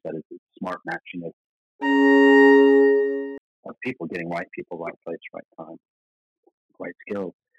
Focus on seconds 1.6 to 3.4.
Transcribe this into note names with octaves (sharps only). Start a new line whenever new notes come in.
C#4 G#4 A#5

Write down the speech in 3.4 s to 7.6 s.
of people, getting right people, right place, right time, right skills,